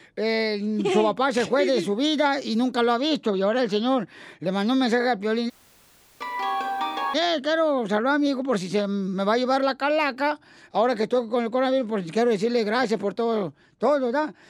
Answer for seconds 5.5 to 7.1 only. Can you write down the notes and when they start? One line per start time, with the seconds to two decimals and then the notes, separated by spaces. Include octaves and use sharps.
6.20 D5 B5
6.39 G4 C#5
6.60 G5
6.81 D#4 D6
6.97 C#5 G#5